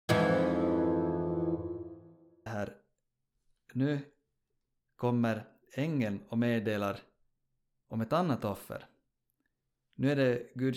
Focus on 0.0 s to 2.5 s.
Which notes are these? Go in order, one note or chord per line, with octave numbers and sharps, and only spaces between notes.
F2 G#2 E3